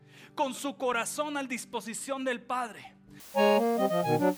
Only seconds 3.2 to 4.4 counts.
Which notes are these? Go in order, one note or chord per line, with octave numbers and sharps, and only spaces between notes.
G#3 C#5 G#5 A#5
A#3
G3 C4 D#5
F3 D#5
B2 D#3 G#5
F#3 D4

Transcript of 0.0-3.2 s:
con su corazón a disposición del Padre